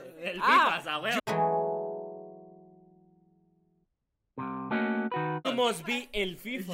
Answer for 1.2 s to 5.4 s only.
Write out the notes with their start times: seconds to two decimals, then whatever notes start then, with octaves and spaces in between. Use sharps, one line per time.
1.27 E3 F#3 G#3 A3
4.38 C2 F2 C3
4.71 A3 A#3 C#4 F#4 D#5
5.12 D#3 F#4 B4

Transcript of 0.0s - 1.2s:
El Ah, FIFA, a huevos.